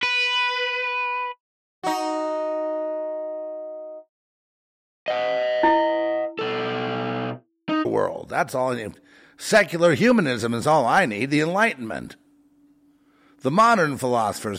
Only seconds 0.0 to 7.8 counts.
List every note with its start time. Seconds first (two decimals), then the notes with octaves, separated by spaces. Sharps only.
0.03 B4
1.83 D#4 F#4
5.08 D#5 F#5
5.63 E4
6.39 B2 A4
7.69 D#4